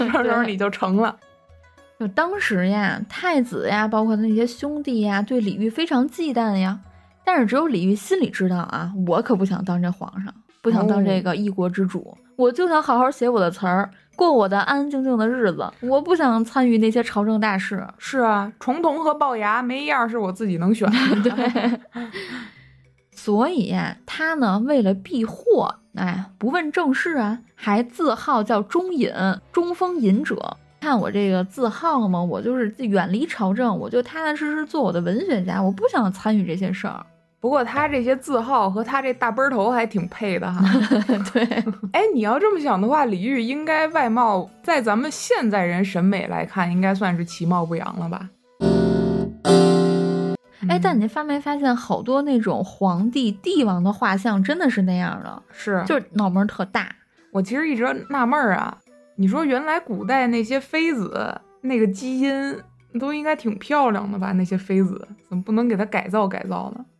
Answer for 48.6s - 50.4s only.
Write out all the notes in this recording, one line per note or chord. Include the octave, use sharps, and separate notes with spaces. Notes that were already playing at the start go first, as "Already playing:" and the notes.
Already playing: D2 C3 F3 A#3 D4
D3 F3 C4 G4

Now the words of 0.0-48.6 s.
到时候你就成了。就当时呀，太子呀，包括那些兄弟呀，对李煜非常忌惮呀。但是只有李煜心里知道啊，我可不想当这皇上，不想当这个一国之主，我就想好好写我的词儿，过我的安安静静的日子，我不想参与那些朝政大事。是啊，重瞳和龅牙没一样是我自己能选的。对，所以，他呢为了避祸，哎，不问政事啊，还自号叫中隐，中风隐者。看我这个字号嘛，我就是远离朝政，我就踏踏实实做我的文学家，我不想参与这些事儿。不过他这些字号和他这大背头还挺配的哈。对，哎，你要这么想的话，李煜应该外貌在咱们现在人审美来看，应该算是其貌不扬了吧？